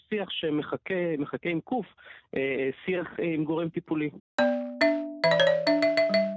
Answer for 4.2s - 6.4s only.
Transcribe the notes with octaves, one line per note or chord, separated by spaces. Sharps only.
B3 D5
D4 E5
E3 E5
D5
C#5
D5
D4 E5
E5
E5
G3 E5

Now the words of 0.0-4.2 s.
שיח שמחכה עם קוף, שיח עם גורם טיפולי.